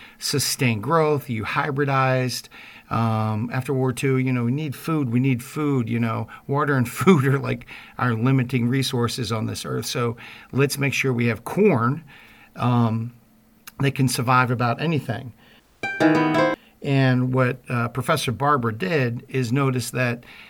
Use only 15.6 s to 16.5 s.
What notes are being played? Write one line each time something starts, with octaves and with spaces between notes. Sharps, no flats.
G5
D#3 E3
B3
E4 C5